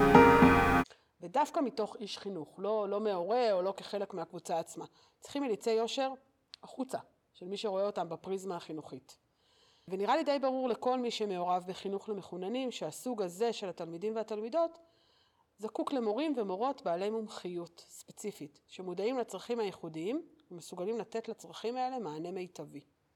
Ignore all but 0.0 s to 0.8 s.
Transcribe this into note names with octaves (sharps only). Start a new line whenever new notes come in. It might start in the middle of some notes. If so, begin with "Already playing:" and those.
Already playing: F2 C#3 G3
F2 A#4
F2